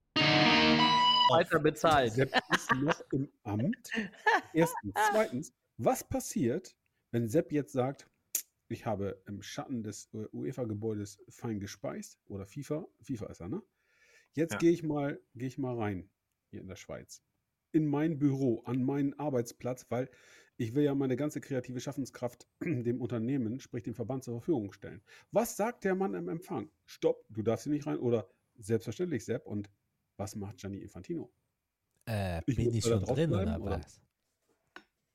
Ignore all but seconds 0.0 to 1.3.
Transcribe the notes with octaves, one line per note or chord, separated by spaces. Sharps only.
D3 D#4
A#3 D#4
B5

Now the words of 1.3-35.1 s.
Weiter bezahlt. Sepp ist noch im Amt. Erstens. Zweitens, was passiert, wenn Sepp jetzt sagt, ich habe im Schatten des äh, UEFA-Gebäudes fein gespeist oder FIFA, FIFA ist er, ne? Jetzt ja. gehe ich mal, gehe ich mal rein hier in der Schweiz in mein Büro, an meinen Arbeitsplatz, weil ich will ja meine ganze kreative Schaffenskraft dem Unternehmen, sprich dem Verband zur Verfügung stellen. Was sagt der Mann im Empfang? Stopp, du darfst hier nicht rein oder selbstverständlich, Sepp, und Was macht Gianni Infantino? Äh, Ich bin ich schon drin bleiben, oder was?